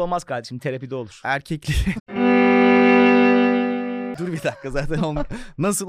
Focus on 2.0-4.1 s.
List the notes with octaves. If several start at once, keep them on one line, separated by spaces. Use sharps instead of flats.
G3 B3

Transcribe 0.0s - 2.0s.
olmaz kardeşim terapide olur. erkekliğe